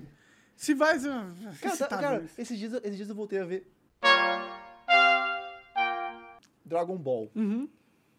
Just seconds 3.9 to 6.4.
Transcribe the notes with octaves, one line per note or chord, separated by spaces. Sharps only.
G3 A#3 F4 C#5
C4 G4 F5
A#3 F4 G5